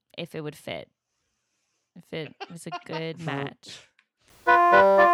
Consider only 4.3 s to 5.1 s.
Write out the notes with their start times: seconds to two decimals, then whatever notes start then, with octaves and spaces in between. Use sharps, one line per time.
4.47 F4 B4
4.72 G3 B4
4.97 F4 D5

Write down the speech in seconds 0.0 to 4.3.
if it would fit. If it was a good match."